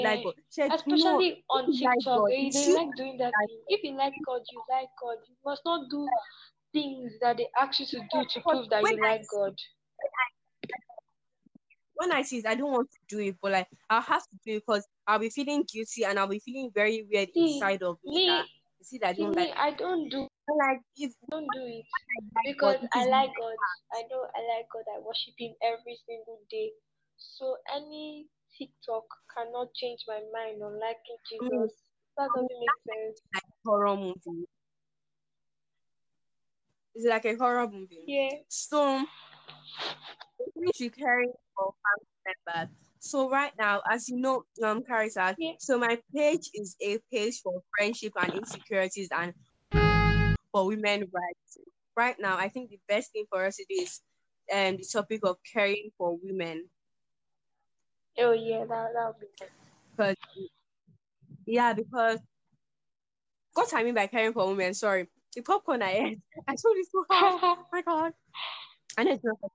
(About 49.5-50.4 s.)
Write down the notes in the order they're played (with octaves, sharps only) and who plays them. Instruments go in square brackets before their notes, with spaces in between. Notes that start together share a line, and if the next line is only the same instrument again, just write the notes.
[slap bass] G#1 G#2 E3 [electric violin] G#4